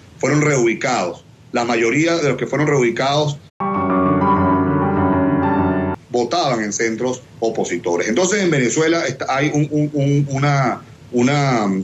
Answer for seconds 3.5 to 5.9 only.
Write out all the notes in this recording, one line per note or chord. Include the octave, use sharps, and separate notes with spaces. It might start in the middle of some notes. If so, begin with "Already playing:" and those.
G3 C#6
F#2 C#6
F#2 D6
D3 C#6
G3 B5
F#2
F#2
D3
G3
F#2
F#2
D3
G3 A5
F#2